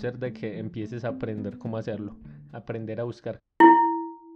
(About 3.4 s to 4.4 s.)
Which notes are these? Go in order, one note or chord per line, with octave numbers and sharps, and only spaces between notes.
E4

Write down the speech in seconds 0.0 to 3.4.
ser de que empieces a aprender cómo hacerlo. Aprender a buscar